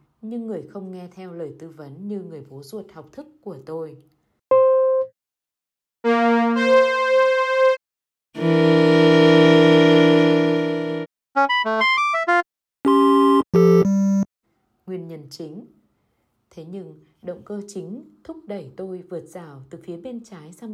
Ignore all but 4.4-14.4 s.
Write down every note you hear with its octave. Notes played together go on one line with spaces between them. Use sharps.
C5
A#3
C5
E3 D4 A#4
C#4
B5
A3
C6
D6
E5
F4
C#4 G4 C6
F3 G4 A4
G3